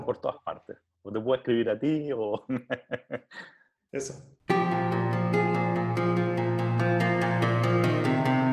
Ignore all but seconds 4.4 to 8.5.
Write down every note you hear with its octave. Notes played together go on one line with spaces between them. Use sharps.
F3 G4
A#2
A#2
F3
F3 G#4
A#2
A#2
F3
F3
A#2
A#2
F3
F3 A#3
A#2
A#2
F3
D#3
C3
C3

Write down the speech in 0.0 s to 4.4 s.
por todas partes. O te puedo escribir a ti o... Eso.